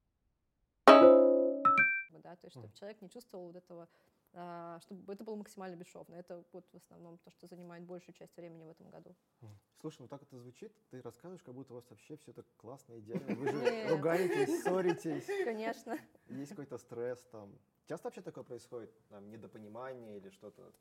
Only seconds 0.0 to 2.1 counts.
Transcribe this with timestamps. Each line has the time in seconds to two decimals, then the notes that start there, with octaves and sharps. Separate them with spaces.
0.88 C#4 D#4 E4
1.01 F4 C5
1.65 E6
1.78 G6 D7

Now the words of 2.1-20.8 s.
бы, да, то есть чтобы Мгм. человек не чувствовал вот этого, а, чтобы это было максимально бесшовно. Это вот в основном то, что занимает большую часть времени в этом году. Слушай, ну так это звучит, ты рассказываешь, как будто у вас вообще все так классно, идеально. Вы же ругаетесь, ссоритесь, Конечно, есть какой-то стресс там. Часто вообще такое происходит? Там, недопонимание или что-то?